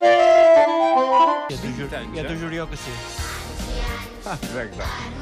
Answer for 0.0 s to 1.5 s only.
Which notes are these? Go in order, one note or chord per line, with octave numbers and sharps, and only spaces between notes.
F4 D5
E5
F4
E4
D4
E4
G5
C4 C6
B5
E4
D4 C6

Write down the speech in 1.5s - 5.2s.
Sí, ja t'ho juro, ja juro jo que sí. Exacte.